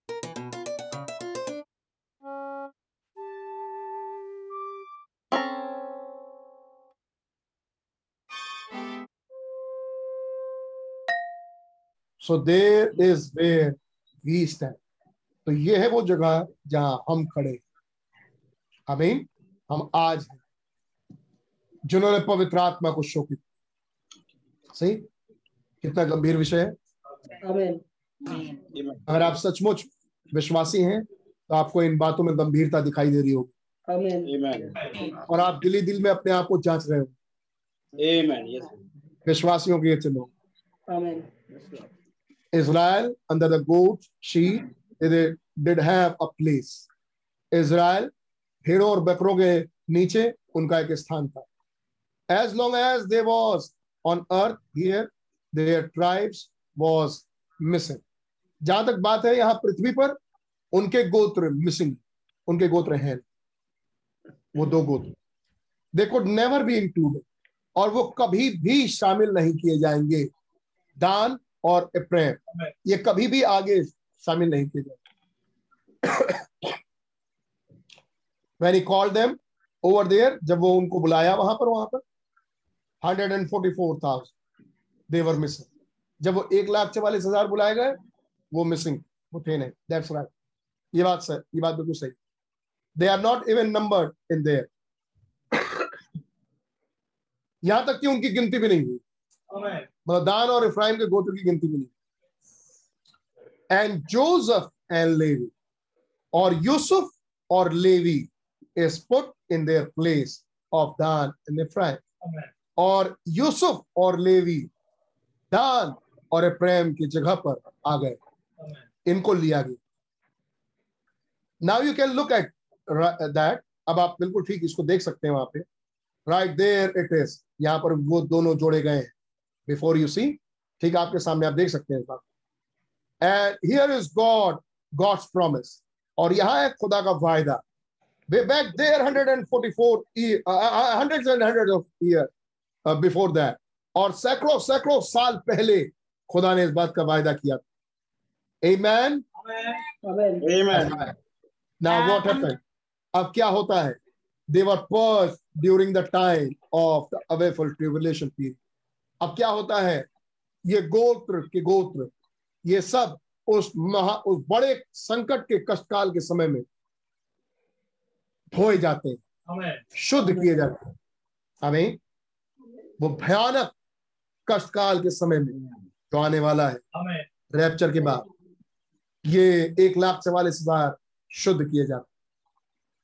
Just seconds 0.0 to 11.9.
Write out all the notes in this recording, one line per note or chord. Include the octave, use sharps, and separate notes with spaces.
A#4
E3
B2
F4
D5
F#5
C#3
E5
F4
C5
D4
C#4
G4 A5
D6
C4 C#4 A4 A#5
C#6 D#6 G6 A6
G#3 B3 G4 A4 E5
C5
F5 A#6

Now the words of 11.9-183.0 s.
so there is where we stand तो ये है वो जगह जहाँ हम खड़े। आमीन हम आज हैं जिन्होंने पवित्र आत्मा को शोकित सही कितना गंभीर विषय है Amen. अगर आप सचमुच विश्वासी हैं तो आपको इन बातों में गंभीरता दिखाई दे रही होगी Amen. Amen. और आप दिली दिल में अपने आप को जाँच रहे हो Amen. Yes. विश्वासियों के चलो Israel under the goat sheep did have place Israel भेड़ों और बकरों के नीचे उनका एक स्थान था। As long as they was on earth here their tribes was missing जहाँ तक बात है यहाँ पृथ्वी पर उनके गोत्र मिसिंग उनके गोत्र हैं। वो दो गोत्र। They could never be included और वो कभी भी शामिल नहीं किए जाएँगे। दान और अप्रैम ये कभी भी आगे शामिल नहीं किए जाएँगे। मैंने कॉल देम ओवर देयर जब वो उनको बुलाया वहाँ पर वहाँ पर hundred and forty four thousand they were missing जब वो एक लाख चवालीस हज़ार बुलाए गए, वो मिसिंग वो थे नहीं। दैट्स राइट ये बात सर, ये बात बिल्कुल सही। They are not even number in there यहाँ तक कि उनकी गिनती भी नहीं हुई। मतलब दान और इफ्राइम के गोत्र की गिनती भी नहीं एंड जोसफ एंड लेवी और यूसुफ और Levi is put in their place of Dan and Ephraim और यूसुफ और लेवी दान और इफ्राइम की जगह पर आ गए। इनको लिया गया। Now you can look at that अब आप बिल्कुल ठीक इसको देख सकते हैं वहाँ पे। राइट देयर इट इज़ यहाँ पर वो दोनों जोड़े गए हैं बिफोर यू सी ठीक है आपके सामने आप देख सकते हैं बात and here is God God's promise और यहाँ है खुदा का वायदा way back there 144 hundreds and hundred of year before that और सैकड़ों सैकड़ों साल पहले खुदा ने इस बात का वायदा किया था Amen. Amen. Amen. Now what happened? अब क्या होता है They were purged during the time of the awful tribulation period. अब क्या होता है? ये गोत्र के गोत्र ये सब उस महा उस बड़े संकट के कष्टकाल के समय में धोए जाते हैं। शुद्ध किए जाते हैं। हमें वो भयानक कष्टकाल के समय में जो आने वाला है। रैप्चर के बाद ये एक लाख चवालीस हज़ार शुद्ध किए जाते